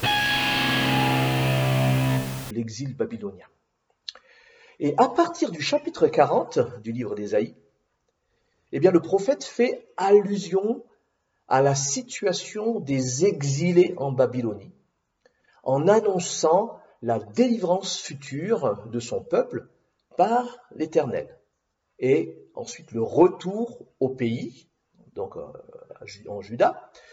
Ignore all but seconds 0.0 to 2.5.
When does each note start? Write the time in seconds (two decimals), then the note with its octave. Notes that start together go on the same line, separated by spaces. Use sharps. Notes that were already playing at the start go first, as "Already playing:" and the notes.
0.03 C2 G#5